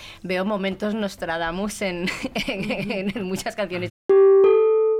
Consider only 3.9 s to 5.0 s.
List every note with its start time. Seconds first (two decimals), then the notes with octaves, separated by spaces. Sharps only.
4.09 G4
4.44 A4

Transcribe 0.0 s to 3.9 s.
veo momentos Nostradamus en, en, en muchas canciones.